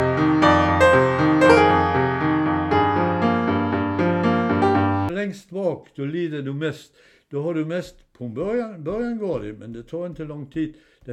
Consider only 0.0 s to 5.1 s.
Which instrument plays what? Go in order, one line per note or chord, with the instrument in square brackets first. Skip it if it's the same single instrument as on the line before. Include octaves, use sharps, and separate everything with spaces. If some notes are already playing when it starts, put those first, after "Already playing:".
Already playing: [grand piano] F2 C3 D#5
D#3
F2 D5
F2
C5
C3
D#3
C5
F2 A#4
G#4
F2
C3
D#3
F2
G2 G#4
F3
A#3
G2
G2
F3
A#3
G2
G4
G2